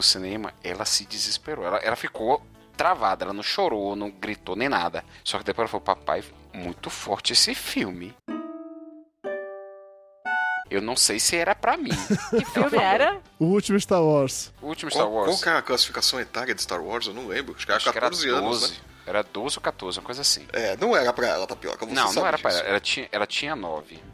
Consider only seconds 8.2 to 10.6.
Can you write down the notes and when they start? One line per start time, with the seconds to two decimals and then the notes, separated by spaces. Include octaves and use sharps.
8.28 D#4 E4
9.24 G4 D5
10.25 F#5 A5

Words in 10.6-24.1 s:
Eu não sei se era pra mim. Que filme era? O último Star Wars. O último Star Qual, Wars. qual que é a classificação etária de Star Wars? Eu não lembro. Acho que era Acho que era 14 anos, 12. né? Era 12 ou 14, uma coisa assim. É, não era pra ela, Tapioca. Você não, não era pra disso. ela. Ela tinha, ela tinha 9.